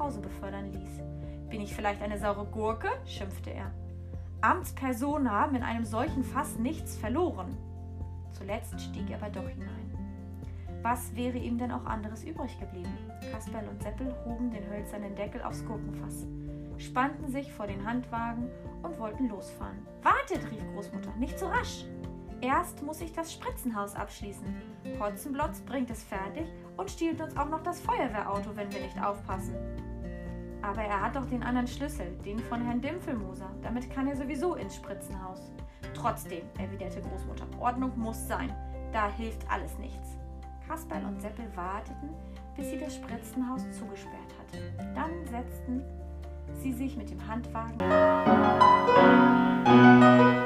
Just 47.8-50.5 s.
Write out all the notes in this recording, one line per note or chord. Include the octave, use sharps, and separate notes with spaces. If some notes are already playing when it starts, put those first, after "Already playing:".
Already playing: F#2 F#3 C#4
D#5
F#2 C#3 G#3 C#4 F#5
G#5
B5
B4
C#3 F#3 B3 C#5
B2 B3 G#5
F#5
D#5
B4